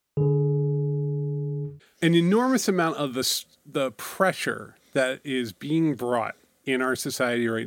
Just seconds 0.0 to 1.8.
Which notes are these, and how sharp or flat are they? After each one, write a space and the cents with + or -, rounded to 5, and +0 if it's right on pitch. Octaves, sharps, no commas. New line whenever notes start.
D3 +0 G#4 +20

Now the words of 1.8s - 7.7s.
an enormous amount of the the pressure that is being brought in our society right